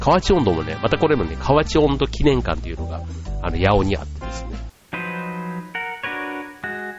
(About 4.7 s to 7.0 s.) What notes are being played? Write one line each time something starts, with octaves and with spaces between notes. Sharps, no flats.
F3 F#3 D#4 B4 C5
A#4 F#5
D4 F#4 A#4 B4 C#5
G#3 F#4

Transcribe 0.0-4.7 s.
河内温度もね、またこれもね、河内温度記念館っていうのが、あの、八尾にあってですね。